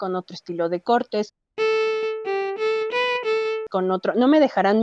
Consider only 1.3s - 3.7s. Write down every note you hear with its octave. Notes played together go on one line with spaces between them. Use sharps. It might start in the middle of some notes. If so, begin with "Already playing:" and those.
A4
G4
A4
B4
A4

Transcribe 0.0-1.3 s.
con otro estilo de cortes,